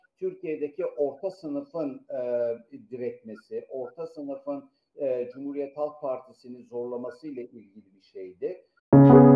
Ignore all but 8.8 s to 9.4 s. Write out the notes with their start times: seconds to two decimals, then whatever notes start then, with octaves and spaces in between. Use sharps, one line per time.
8.93 C#3
9.10 B3 G#4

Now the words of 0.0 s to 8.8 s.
Türkiye'deki orta sınıfın e, diretmesi, orta sınıfın e, Cumhuriyet Halk Partisi'ni zorlaması ile ilgili bir şeydi.